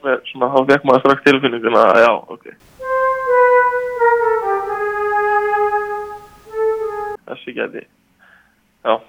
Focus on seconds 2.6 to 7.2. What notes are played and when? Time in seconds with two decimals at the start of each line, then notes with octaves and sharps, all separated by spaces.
2.80 C5
3.26 B4
3.95 A#4
4.18 A4
4.40 G4
4.64 G#4
6.48 A4
6.79 G#4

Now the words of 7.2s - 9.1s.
þessi geti, já,